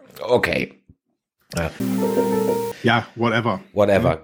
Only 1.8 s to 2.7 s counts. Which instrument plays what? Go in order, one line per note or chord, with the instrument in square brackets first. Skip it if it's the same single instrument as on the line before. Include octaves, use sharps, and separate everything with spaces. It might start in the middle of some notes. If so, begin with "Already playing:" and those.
Already playing: [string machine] A#2 G3 C4
[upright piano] A4
A#4
A#4
A4
A#4